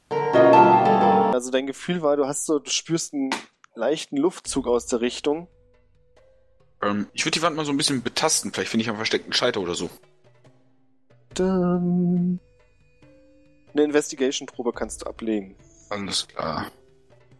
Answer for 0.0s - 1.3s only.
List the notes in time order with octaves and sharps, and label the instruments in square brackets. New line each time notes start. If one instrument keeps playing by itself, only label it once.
[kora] D3 A#4
[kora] B2 A#3 [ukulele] C#4 F4 D#5
[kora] G3 E5 [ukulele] F4 A5
[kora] G3 C#4 G#4 [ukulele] A4
[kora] G2 A#3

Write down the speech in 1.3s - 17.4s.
Also dein Gefühl war, du hast so, du spürst einen leichten Luftzug aus der Richtung. Ähm, ich würde die Wand mal so ein bisschen betasten. Vielleicht finde ich einen versteckten Scheiter oder so. Dann. Eine Investigation-Probe kannst du ablegen. Alles klar.